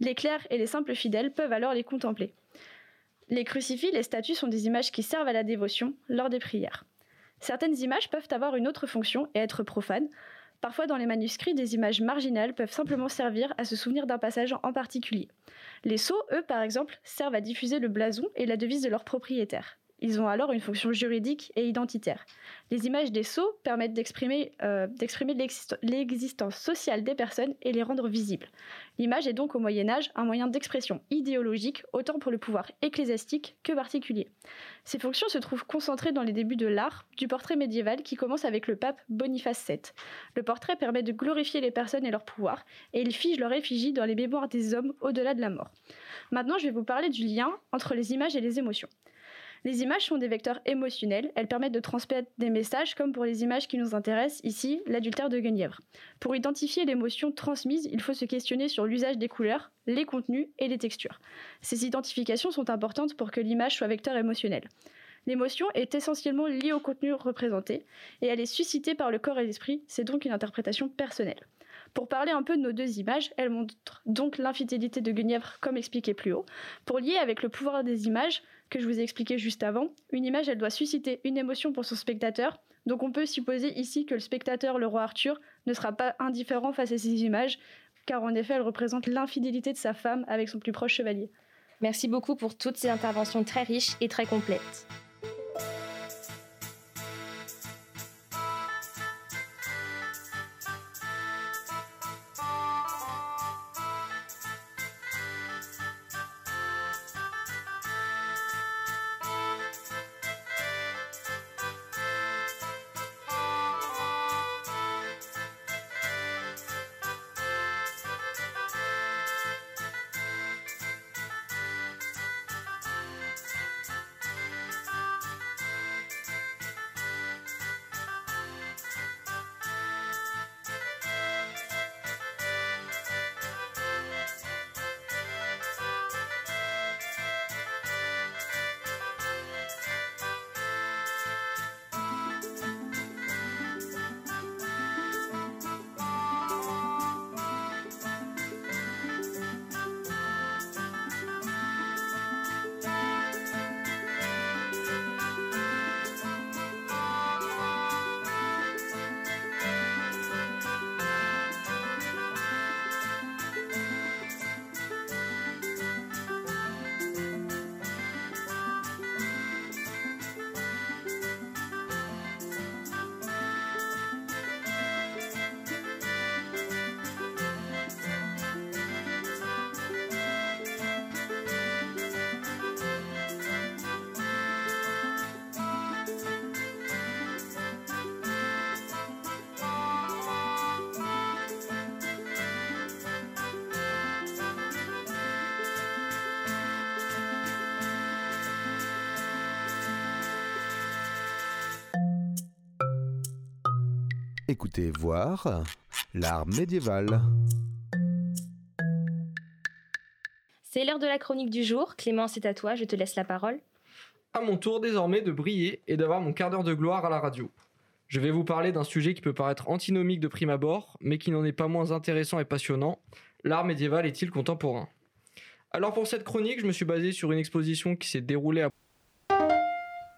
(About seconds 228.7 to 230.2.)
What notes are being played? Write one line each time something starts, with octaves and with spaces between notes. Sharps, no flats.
G4
D#4
F5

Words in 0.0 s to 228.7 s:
Les clercs et les simples fidèles peuvent alors les contempler. Les crucifix, les statues sont des images qui servent à la dévotion lors des prières. Certaines images peuvent avoir une autre fonction et être profanes. Parfois, dans les manuscrits, des images marginales peuvent simplement servir à se souvenir d'un passage en particulier. Les sceaux, eux, par exemple, servent à diffuser le blason et la devise de leur propriétaire. Ils ont alors une fonction juridique et identitaire. Les images des sceaux permettent d'exprimer euh, l'existence sociale des personnes et les rendre visibles. L'image est donc au Moyen Âge un moyen d'expression idéologique autant pour le pouvoir ecclésiastique que particulier. Ces fonctions se trouvent concentrées dans les débuts de l'art du portrait médiéval qui commence avec le pape Boniface VII. Le portrait permet de glorifier les personnes et leur pouvoir et il fige leur effigie dans les mémoires des hommes au-delà de la mort. Maintenant, je vais vous parler du lien entre les images et les émotions. Les images sont des vecteurs émotionnels, elles permettent de transmettre des messages comme pour les images qui nous intéressent ici, l'adultère de Guenièvre. Pour identifier l'émotion transmise, il faut se questionner sur l'usage des couleurs, les contenus et les textures. Ces identifications sont importantes pour que l'image soit vecteur émotionnel. L'émotion est essentiellement liée au contenu représenté et elle est suscitée par le corps et l'esprit, c'est donc une interprétation personnelle. Pour parler un peu de nos deux images, elles montrent donc l'infidélité de Guenièvre comme expliqué plus haut. Pour lier avec le pouvoir des images, que je vous ai expliqué juste avant, une image elle doit susciter une émotion pour son spectateur, donc on peut supposer ici que le spectateur, le roi Arthur, ne sera pas indifférent face à ces images, car en effet elles représentent l'infidélité de sa femme avec son plus proche chevalier. Merci beaucoup pour toutes ces interventions très riches et très complètes. Écoutez voir l'art médiéval. C'est l'heure de la chronique du jour. Clément, c'est à toi, je te laisse la parole. À mon tour désormais de briller et d'avoir mon quart d'heure de gloire à la radio. Je vais vous parler d'un sujet qui peut paraître antinomique de prime abord, mais qui n'en est pas moins intéressant et passionnant. L'art médiéval est-il contemporain? Alors pour cette chronique, je me suis basé sur une exposition qui s'est déroulée à